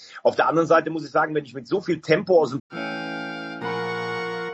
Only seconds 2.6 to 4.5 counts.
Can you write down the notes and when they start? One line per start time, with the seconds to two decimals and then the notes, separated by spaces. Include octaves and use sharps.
2.73 E3 A3 C#4 F5 G5
3.62 A#2 F3 G#4 A#4 F#5 A#5 B5 C#6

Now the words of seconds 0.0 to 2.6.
Auf der anderen Seite muss ich sagen, wenn ich mit so viel Tempo aus dem